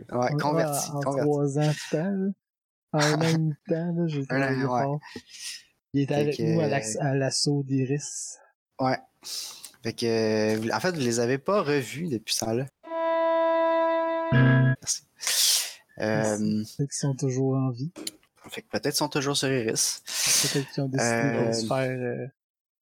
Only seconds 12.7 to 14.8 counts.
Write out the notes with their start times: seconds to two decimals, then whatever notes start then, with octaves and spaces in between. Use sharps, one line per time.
12.89 E4
14.32 C3 A#3 G#6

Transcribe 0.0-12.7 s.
là. Ouais, converti. En, en converti. trois ans de temps, là. En un an et demi de temps, là, j'ai ouais. Il était Fait avec que- nous à l'assaut d'Iris. Ouais. Fait que, euh, en fait, vous les avez pas revus depuis ce temps-là.